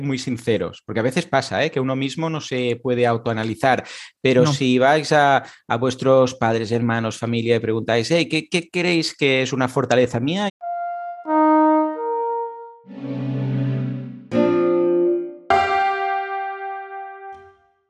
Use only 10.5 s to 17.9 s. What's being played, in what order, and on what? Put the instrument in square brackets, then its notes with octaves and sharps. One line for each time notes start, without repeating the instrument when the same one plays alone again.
[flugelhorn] F5
D#4
A#4
[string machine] C3 G3 A3 B3 C#4
[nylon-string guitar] F3 C4 D4
[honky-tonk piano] G4 F5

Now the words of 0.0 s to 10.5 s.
muy sinceros, porque a veces pasa ¿eh? que uno mismo no se puede autoanalizar, pero si vais a, vuestros padres, hermanos, familia y preguntáis, hey, ¿qué, ¿qué queréis que es una fortaleza mía